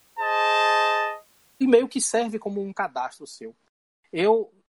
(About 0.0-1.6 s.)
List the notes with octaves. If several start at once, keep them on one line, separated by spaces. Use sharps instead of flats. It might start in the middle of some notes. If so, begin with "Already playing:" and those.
G#4 C5 D#5 A5